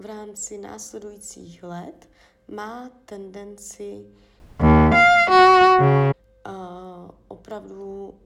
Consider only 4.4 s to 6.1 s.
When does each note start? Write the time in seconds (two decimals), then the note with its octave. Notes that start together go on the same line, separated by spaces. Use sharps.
4.61 D#2
4.94 F5
5.30 F#4
5.80 C#3